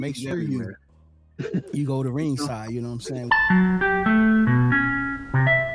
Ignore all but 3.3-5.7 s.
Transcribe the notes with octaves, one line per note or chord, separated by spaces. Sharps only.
A5
F#3
G4
A3
B2
C#4
C3
E5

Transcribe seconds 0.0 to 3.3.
Make these sure you. You go to ringside. You know what I'm saying?